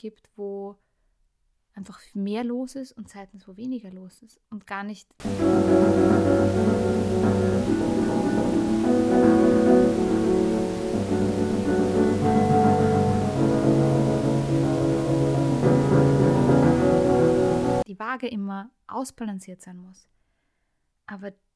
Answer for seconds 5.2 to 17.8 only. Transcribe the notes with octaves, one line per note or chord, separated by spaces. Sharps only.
G2
F#3 C#4 E4
G2
F#3 C#4 E4
G2
F#3 C#4 E4
G2
F#3 C#4 E4
G2
F#3 A3
G2
F#3 A3
G2
F#3 A3
G2
F#3 A3
B1
A2 G3 D4
B1
A2 G3 D4
B1
A2 G3 D4
B1
A2 G3 D4
A2
F#3 B3
A2
F#3 B3
A2
F#3 B3
A2
F#3 B3
A2
F#3 A3
A2
F#3 A3
A2
F#3 A3
A2
F#3 A3
G2
F#3 A3 D4
G2
F#3 A3 D4
G2
F#3 A3 D4
G2
F#3 A3 D4
G2
D3 A3
G2
D3 A3
G2
D3 A3
G2
D3 A3
C#2
C#3 E3 A3
C#2
C#3 E3 A3
C#2
C#3 E3 A3
C#2
C#3 E3 A3
C#2
C#3 E3
C#2
C#3 E3
C#2
C#3 E3
C#2
C#3 E3
E1
E2 C#3 G3
E1
E2 C#3 G3
E1
E2 C#3 G3
E1
E2 C#3 G3
E2
B2 F#3 C#4
E2
B2 F#3 C#4
E2
B2 F#3 C#4
E2
B2 F#3 C#4